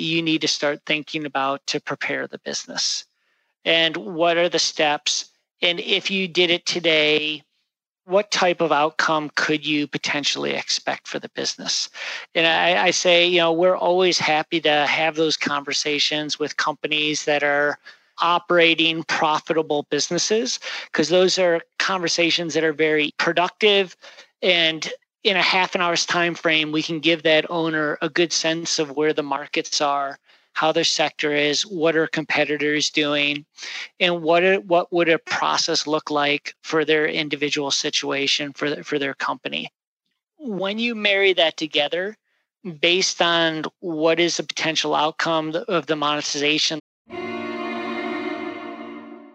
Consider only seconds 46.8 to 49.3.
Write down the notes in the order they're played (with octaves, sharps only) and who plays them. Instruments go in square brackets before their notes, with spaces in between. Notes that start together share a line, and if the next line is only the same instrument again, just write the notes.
[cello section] A#3 D4 D#4 F4 F#4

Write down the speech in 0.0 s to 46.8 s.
you need to start thinking about to prepare the business. And what are the steps and if you did it today what type of outcome could you potentially expect for the business? And I, I, say, you know, we're always happy to have those conversations with companies that are operating profitable businesses because those are conversations that are very productive and in a half an hour's time frame we can give that owner a good sense of where the markets are how their sector is what are competitors doing and what what would a process look like for their individual situation for, the, for their company. When you marry that together based on what is the potential outcome of the monetization,